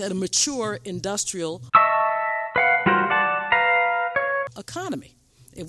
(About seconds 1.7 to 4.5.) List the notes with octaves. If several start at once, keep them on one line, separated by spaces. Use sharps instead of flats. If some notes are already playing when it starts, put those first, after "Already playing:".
D#5 E5 A5 C#6 E6
B4 F5 F#5
G3 F4 F#4 A#4 C5
D5 F#5 A5
B4 F5 A#5
C#5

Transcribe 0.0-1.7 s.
a mature industrial